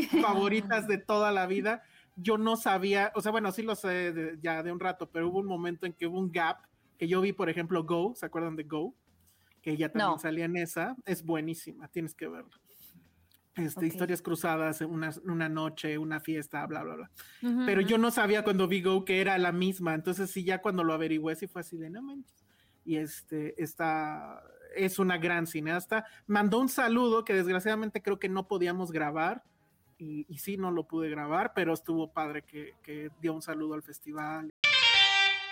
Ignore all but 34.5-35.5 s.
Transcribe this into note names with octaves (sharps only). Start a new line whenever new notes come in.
D5
C5
A#4
G4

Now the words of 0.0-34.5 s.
favoritas de toda la vida. Yo no sabía, o sea, bueno, sí lo sé de- ya de un rato, pero hubo un momento en que hubo un gap, que yo vi, por ejemplo, Go, ¿se acuerdan de Go? Que ella también No. salía en esa, es buenísima, tienes que verla. Este. Historias cruzadas, una, una noche, una fiesta, bla, bla, bla. Pero yo no sabía cuando vi Go que era la misma, entonces sí, ya cuando lo averigüé, sí fue así de no manches. Y este, está, es una gran cineasta. Mandó un saludo que desgraciadamente creo que no podíamos grabar, y, y sí, no lo pude grabar, pero estuvo padre que, que dio un saludo al festival.